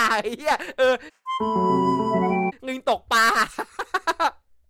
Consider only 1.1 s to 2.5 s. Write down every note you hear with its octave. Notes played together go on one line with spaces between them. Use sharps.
C6
A3 B5
F#3
C3
C3
A3
F#3 E5
F#5
A3 G5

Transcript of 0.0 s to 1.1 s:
ไอ้เหี้ยเออ